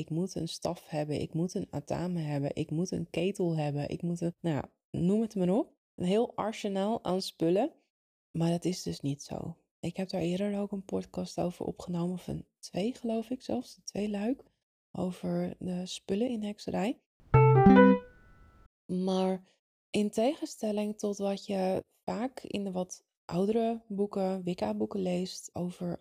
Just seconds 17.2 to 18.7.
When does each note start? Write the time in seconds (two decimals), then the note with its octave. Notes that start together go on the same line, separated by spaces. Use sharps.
17.34 C3 A4
17.55 G4
17.66 G3 C4
17.76 B4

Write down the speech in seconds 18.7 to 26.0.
Maar in tegenstelling tot wat je vaak in de wat oudere boeken, Wicca-boeken leest over